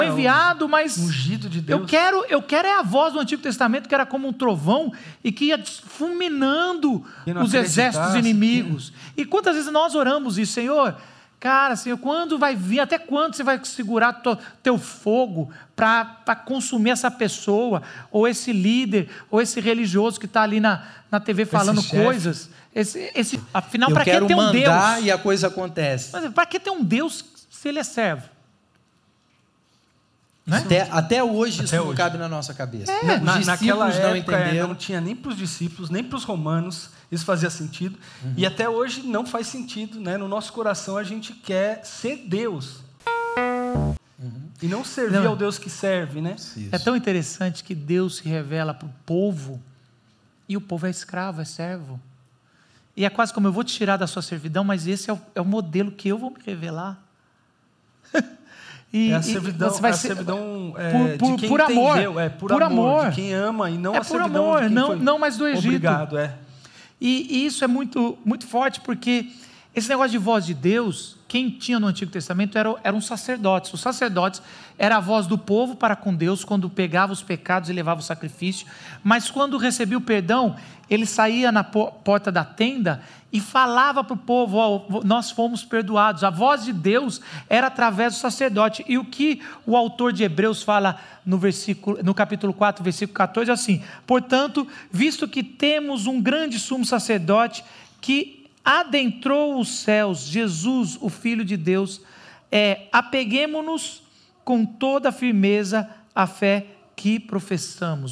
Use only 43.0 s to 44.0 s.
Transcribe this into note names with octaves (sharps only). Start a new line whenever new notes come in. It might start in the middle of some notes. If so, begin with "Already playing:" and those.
A#4
B3
D2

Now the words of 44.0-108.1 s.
Uhum. E não servir não. ao Deus que serve. Né? É tão interessante que Deus se revela para o povo e o povo é escravo, é servo. E é quase como eu vou te tirar da sua servidão, mas esse é o, é o modelo que eu vou me revelar. E, é a servidão, você vai é ser, servidão é, por, por, de quem por amor, entendeu, é por, por amor, amor, de quem ama e não é a servidão por amor, não, não mais do Egito. Obrigado, é. E, e, isso é muito, muito forte porque esse negócio de voz de Deus, quem tinha no Antigo Testamento eram, eram sacerdotes. Os sacerdotes era a voz do povo para com Deus quando pegava os pecados e levava o sacrifício, mas quando recebia o perdão, ele saía na porta da tenda e falava para o povo: oh, Nós fomos perdoados. A voz de Deus era através do sacerdote. E o que o autor de Hebreus fala no, versículo, no capítulo 4, versículo 14 é assim: Portanto, visto que temos um grande sumo sacerdote que adentrou os céus, Jesus, o Filho de Deus, é, apeguemos-nos com toda firmeza à fé que professamos.